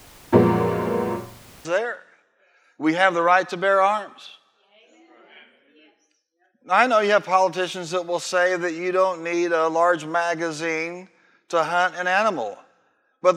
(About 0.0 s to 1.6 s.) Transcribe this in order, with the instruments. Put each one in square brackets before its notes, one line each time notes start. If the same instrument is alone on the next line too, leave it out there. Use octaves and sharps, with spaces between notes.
[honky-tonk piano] F#2 A#2 F3 G#3 A#3 B3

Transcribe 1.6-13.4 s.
there. We have the right to bear arms. I know you have politicians that will say that you don't need a large magazine to hunt an animal. But